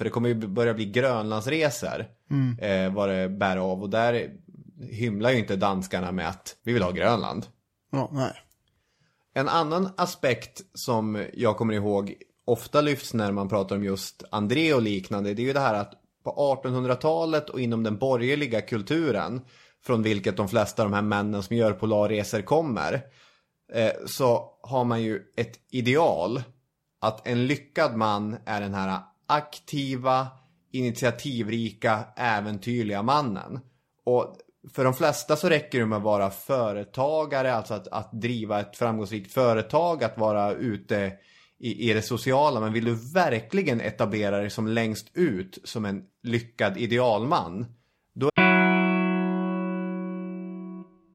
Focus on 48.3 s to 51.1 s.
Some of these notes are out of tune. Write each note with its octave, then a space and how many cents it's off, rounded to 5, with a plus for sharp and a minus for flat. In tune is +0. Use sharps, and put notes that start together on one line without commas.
F#3 +0 E4 +0